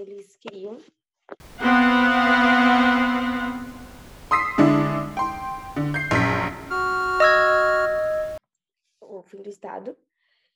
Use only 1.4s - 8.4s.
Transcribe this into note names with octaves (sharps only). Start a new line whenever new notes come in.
B3 C4 F5 F#5
C6 D#6 E6 B6 C7
D3 G#3 D4 E4
G5 C6
D3
G6 C7
A#1 F#2 B6
F#4 F6
D#5 E6 G#6